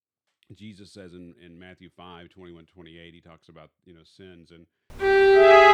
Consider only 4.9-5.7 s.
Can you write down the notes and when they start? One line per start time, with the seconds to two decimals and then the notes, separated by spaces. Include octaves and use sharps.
5.00 G4
5.35 G#4 E5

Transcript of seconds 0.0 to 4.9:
jesus says in, in matthew 5 21 28 he talks about you know sins and